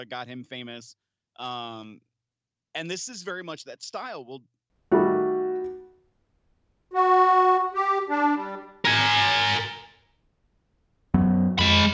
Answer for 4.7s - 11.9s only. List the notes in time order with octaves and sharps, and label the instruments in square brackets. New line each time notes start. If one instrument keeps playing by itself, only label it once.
[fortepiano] D#3 G3 A3 [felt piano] F#4
[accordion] F#4
G4
D4
G3
[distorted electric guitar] A#4 G#5
[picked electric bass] F#2 F#3 B3
[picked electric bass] F2 [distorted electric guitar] G#3 B5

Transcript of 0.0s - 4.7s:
of got him famous. Um and this is very much that style. Well,